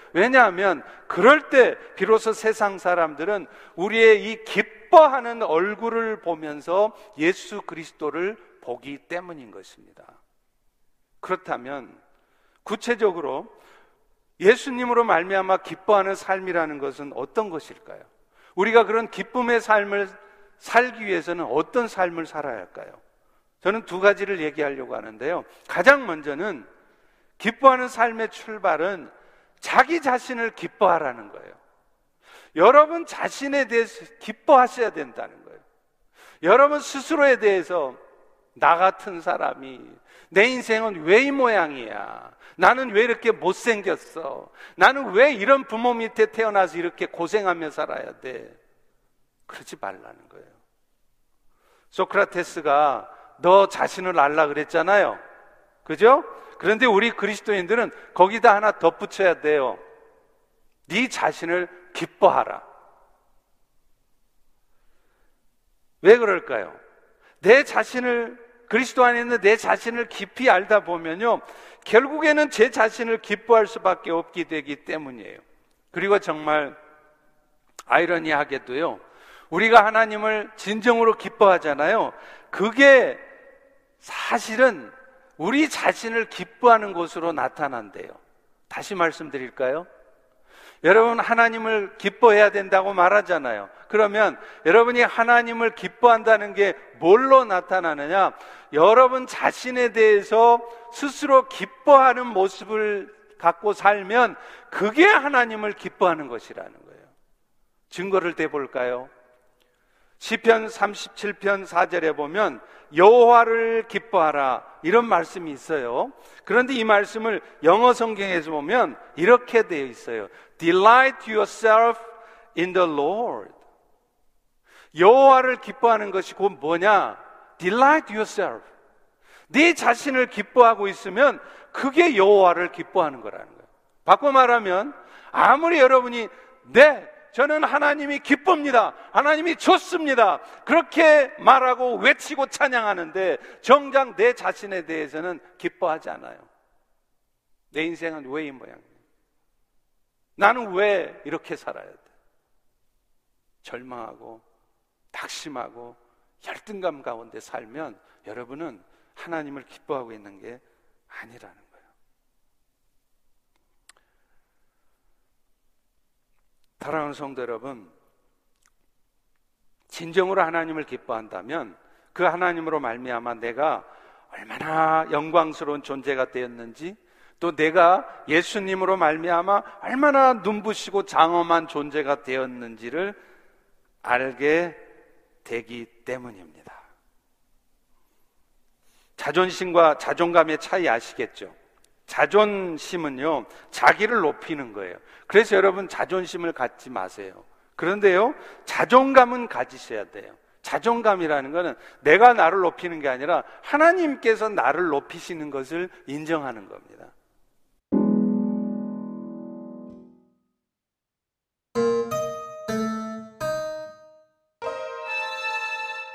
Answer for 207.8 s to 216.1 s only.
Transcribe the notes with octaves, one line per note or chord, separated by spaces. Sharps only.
E3 F#3 G#3 B3 D4
A#2
D#5
A3
D#4
A#4 C5 D#5
A5 E6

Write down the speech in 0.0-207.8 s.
왜냐하면 그럴 때 비로소 세상 사람들은 우리의 이 기뻐하는 얼굴을 보면서 예수 그리스도를 보기 때문인 것입니다. 그렇다면 구체적으로 예수님으로 말미암아 기뻐하는 삶이라는 것은 어떤 것일까요? 우리가 그런 기쁨의 삶을 살기 위해서는 어떤 삶을 살아야 할까요? 저는 두 가지를 얘기하려고 하는데요. 가장 먼저는 기뻐하는 삶의 출발은 자기 자신을 기뻐하라는 거예요. 여러분 자신에 대해서 기뻐하셔야 된다는 거예요. 여러분 스스로에 대해서 나 같은 사람이 내 인생은 왜 이 모양이야? 나는 왜 이렇게 못생겼어? 나는 왜 이런 부모 밑에 태어나서 이렇게 고생하며 살아야 돼? 그러지 말라는 거예요. 소크라테스가 너 자신을 알라 그랬잖아요. 그죠? 그런데 우리 그리스도인들은 거기다 하나 덧붙여야 돼요. 네 자신을 기뻐하라. 왜 그럴까요? 내 자신을 그리스도 안에 있는 내 자신을 깊이 알다 보면요. 결국에는 제 자신을 기뻐할 수밖에 없게 되기 때문이에요. 그리고 정말 아이러니하게도요. 우리가 하나님을 진정으로 기뻐하잖아요. 그게 사실은 우리 자신을 기뻐하는 것으로 나타난대요. 다시 말씀드릴까요? 여러분 하나님을 기뻐해야 된다고 말하잖아요. 그러면 여러분이 하나님을 기뻐한다는 게 뭘로 나타나느냐? 여러분 자신에 대해서 스스로 기뻐하는 모습을 갖고 살면 그게 하나님을 기뻐하는 것이라는 거예요. 증거를 대 볼까요? 시편 37편 4절에 보면 여호와를 기뻐하라 이런 말씀이 있어요. 그런데 이 말씀을 영어 성경에서 보면 이렇게 되어 있어요. Delight yourself in the Lord. 여호와를 기뻐하는 것이 곧 뭐냐? Delight yourself. 네 자신을 기뻐하고 있으면 그게 여호와를 기뻐하는 거라는 거예요. 바꿔 말하면 아무리 여러분이 네 저는 하나님이 기쁩니다. 하나님이 좋습니다. 그렇게 말하고 외치고 찬양하는데 정작 내 자신에 대해서는 기뻐하지 않아요. 내 인생은 왜 이 모양이에요? 나는 왜 이렇게 살아야 돼? 절망하고 낙심하고 열등감 가운데 살면 여러분은 하나님을 기뻐하고 있는 게 아니라는 거예요. 사랑하는 성도 여러분, 진정으로 하나님을 기뻐한다면 그 하나님으로 말미암아 내가 얼마나 영광스러운 존재가 되었는지 또 내가 예수님으로 말미암아 얼마나 눈부시고 장엄한 존재가 되었는지를 알게 되기 때문입니다. 자존심과 자존감의 차이 아시겠죠? 자존심은요, 자기를 높이는 거예요. 그래서 여러분 자존심을 갖지 마세요. 그런데요, 자존감은 가지셔야 돼요. 자존감이라는 것은 내가 나를 높이는 게 아니라 하나님께서 나를 높이시는 것을 인정하는 겁니다.